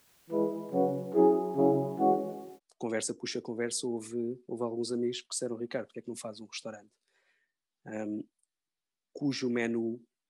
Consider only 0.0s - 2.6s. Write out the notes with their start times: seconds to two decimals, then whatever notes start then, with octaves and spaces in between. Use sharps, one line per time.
0.30 E3 G#3 E4 B4
0.72 C#3 F#3 C#4 F#4 B4
1.14 F#3 C#4 E4 G#4
1.56 C#3 F#3 C#4 E4 G#4
1.98 E3 G#3 C#4 F#4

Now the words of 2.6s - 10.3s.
conversa puxa conversa, houve, houve alguns amigos que disseram, Ricardo, porque é que não faz um restaurante? Um, cujo menu